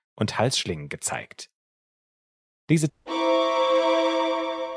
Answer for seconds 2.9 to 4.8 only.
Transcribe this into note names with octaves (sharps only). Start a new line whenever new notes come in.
E4 C5 A#5 C#6 D6